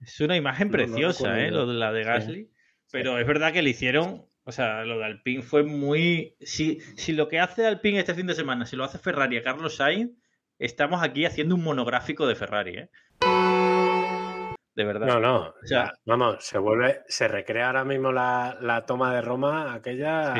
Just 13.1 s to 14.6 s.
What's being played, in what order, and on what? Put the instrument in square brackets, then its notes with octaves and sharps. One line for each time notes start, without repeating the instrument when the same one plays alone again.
[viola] F#3 [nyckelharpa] A4 [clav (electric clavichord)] B4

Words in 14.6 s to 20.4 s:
De verdad. No, no. O sea- vamos, se vuelve, se recrea ahora mismo la, la toma de Roma, aquella.